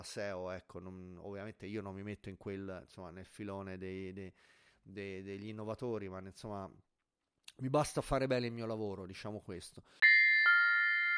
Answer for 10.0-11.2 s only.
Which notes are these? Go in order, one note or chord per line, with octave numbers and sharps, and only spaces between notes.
A6 A#6 C7
F6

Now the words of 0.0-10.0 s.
SEO. Ecco, non, ovviamente io non mi metto in quel, insomma, nel filone dei, dei, dei, degli innovatori, ma insomma mi basta fare bene il mio lavoro, diciamo questo.